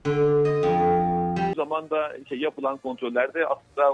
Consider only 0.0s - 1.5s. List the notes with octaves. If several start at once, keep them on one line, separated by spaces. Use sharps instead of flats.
D3
D#5
F2
G3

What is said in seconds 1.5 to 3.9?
zaman da işte yapılan kontrollerde aslında